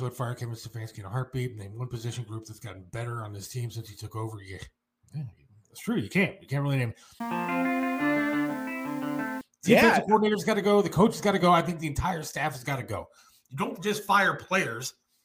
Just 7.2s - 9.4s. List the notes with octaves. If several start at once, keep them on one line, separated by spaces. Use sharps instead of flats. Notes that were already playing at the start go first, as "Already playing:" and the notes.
Already playing: A#3
F3
C4 F4
F4
F4
D3 D4
A3
D3
A3 C4
E4
D3
D3
A3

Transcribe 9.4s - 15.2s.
Yeah. Defensive coordinator's got to go. The coach has got to go. I think the entire staff has got to go. You don't just fire players.